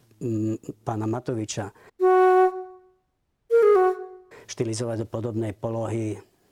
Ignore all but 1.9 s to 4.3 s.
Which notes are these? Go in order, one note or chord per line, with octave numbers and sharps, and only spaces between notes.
F#4
A#4
G#4
F#4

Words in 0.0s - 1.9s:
mm, pána Matoviča